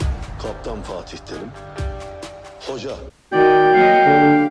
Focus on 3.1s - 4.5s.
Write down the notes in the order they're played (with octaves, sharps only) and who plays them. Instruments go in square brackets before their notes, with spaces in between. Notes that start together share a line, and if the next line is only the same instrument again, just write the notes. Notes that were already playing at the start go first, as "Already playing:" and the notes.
[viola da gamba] D#3 [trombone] F#4 [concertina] D5 [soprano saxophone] G5
[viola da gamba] F#3 A#3 D#5 [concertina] F5
[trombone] D3 [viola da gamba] G4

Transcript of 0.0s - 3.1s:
kaptan Fatih Terim, hoca